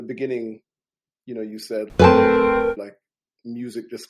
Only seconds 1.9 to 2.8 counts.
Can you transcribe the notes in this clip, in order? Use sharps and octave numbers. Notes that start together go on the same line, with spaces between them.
A3 C4 A#4 B4 G#5 A5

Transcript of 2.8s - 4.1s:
like music just